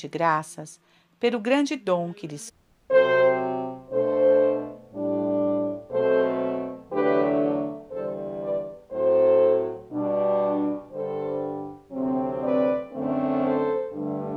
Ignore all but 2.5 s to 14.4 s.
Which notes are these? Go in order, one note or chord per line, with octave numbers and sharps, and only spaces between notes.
C3 F#3 C4 A4 C5
B2 A3 D4 A4 C5
A2 G3 D4
B2 F#3 A3 C4 A4 C5
E2 D3 F#3 A3 D4 G4 B4
E2 D3 G3 A4 C5
B4 D5
A2 F#3 C4 A4 C5
B2 G3 D4
G2 D3 G3 A4 C5
D2 C3 F#3 C4
B4 D5
F#2 D3 A3 C4
A4 C5
G2 D3 A3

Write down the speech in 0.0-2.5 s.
de graças pelo grande dom que lhes